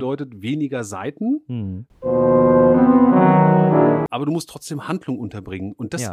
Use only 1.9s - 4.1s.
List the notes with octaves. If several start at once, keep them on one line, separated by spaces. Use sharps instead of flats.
D#2 B2 F3 C5
B3 C4
D#3 E3 F#3
A#2 D#3 A#3 D4 E4 G#4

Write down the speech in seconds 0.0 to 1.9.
bedeutet weniger Seiten, Hm.